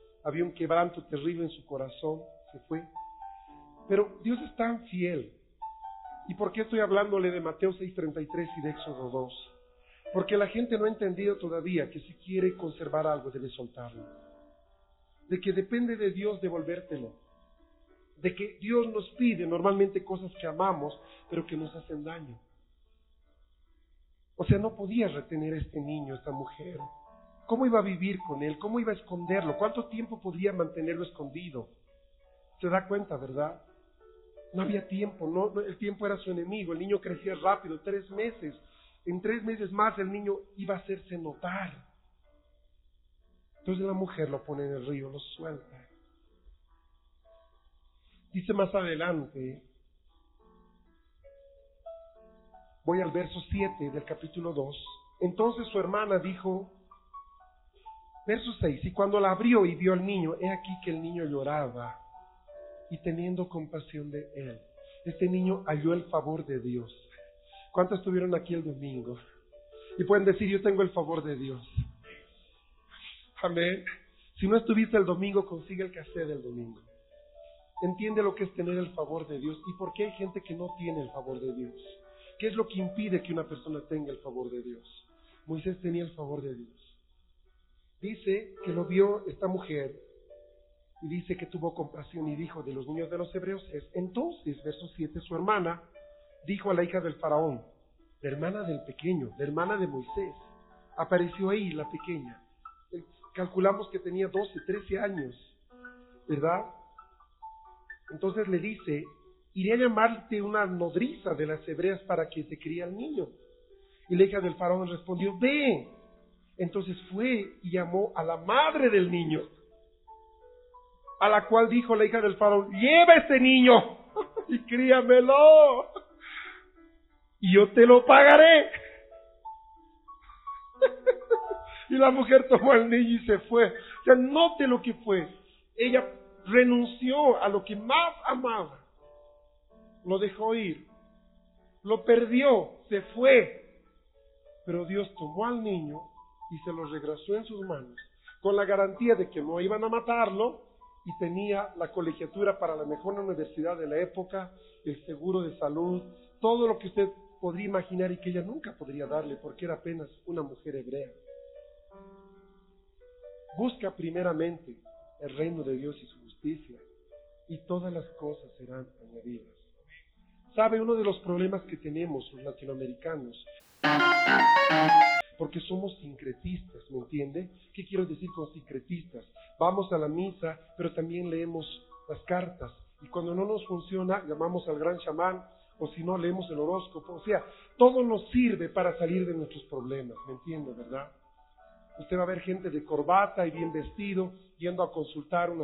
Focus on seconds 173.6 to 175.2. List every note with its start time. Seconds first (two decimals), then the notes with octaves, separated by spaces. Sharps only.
173.84 D3
174.00 F4
174.12 F5
174.26 C2
174.40 A#5
174.56 C#5
174.70 D#3
174.89 G#5
175.01 F5